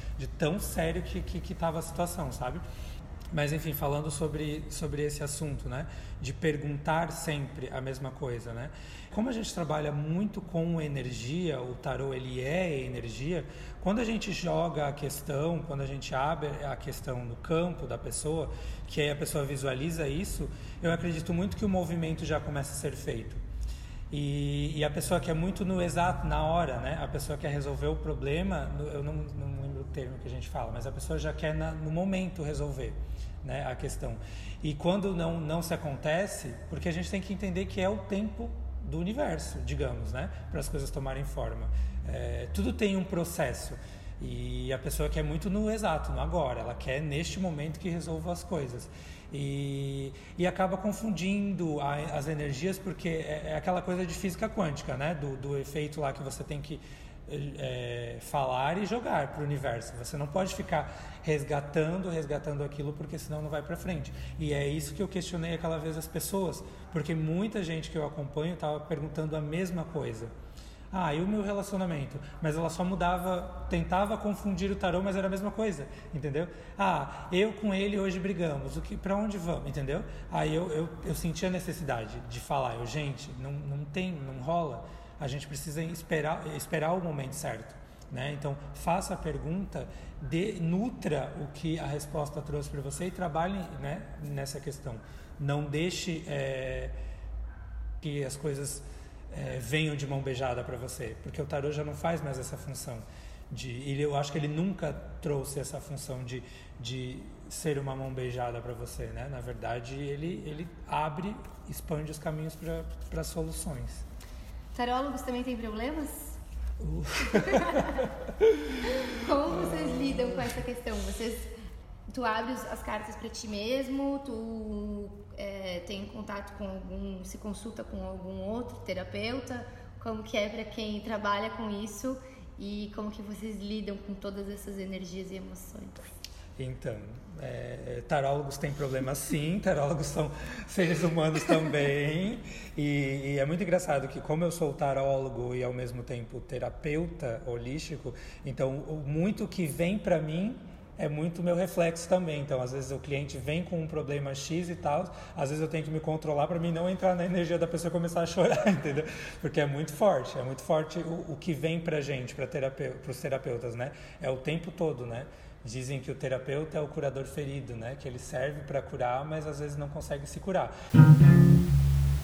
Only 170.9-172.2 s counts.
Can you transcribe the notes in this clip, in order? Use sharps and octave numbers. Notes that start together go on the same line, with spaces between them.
A#2 D3 D#3 B3
D2 C#3 F3
C#2